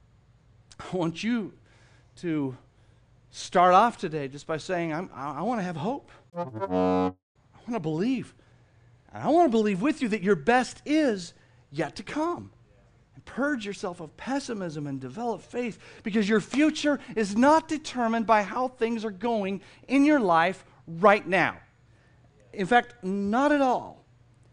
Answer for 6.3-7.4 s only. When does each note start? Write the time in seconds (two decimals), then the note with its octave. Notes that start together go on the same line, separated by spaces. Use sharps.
6.35 F3
6.43 C3
6.51 A2
6.59 G3
6.66 F#2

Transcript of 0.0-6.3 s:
I want you to start off today just by saying, I, I want to have hope.